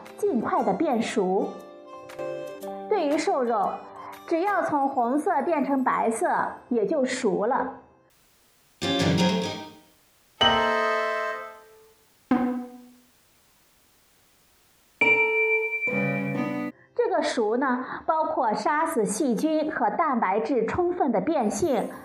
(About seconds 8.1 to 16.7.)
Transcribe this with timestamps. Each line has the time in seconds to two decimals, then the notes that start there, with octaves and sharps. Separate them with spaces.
8.82 C#4 F4 G4
8.99 F#2 B2 D3 E3 G3
9.18 F#3 G#3 C4 G#4 A#4
9.29 A3
9.42 D#4 G4 A#4
10.41 A#3 C4 D#4 A4 C5 D#5 E5 F#7
12.31 B3
15.01 A4 A5 A#5 D7
15.87 C#3 G3 B4
16.35 B3 D4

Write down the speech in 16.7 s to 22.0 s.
这个熟呢，包括杀死细菌和蛋白质充分的变性，